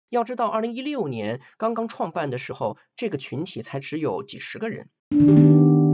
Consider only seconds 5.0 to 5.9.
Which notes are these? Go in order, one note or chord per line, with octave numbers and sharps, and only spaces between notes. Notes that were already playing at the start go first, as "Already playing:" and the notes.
D4
D#3
G4
B3